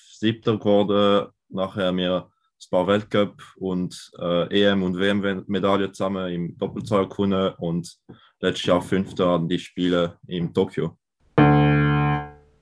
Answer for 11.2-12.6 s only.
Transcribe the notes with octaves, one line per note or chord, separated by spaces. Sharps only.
D2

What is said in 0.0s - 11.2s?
siebter geworden. Nachher wir ein paar Weltcup und äh, EM und WM-Medaillen zusammen im Doppelzahl gewonnen und letztes Jahr Fünfter an die Spiele in Tokio.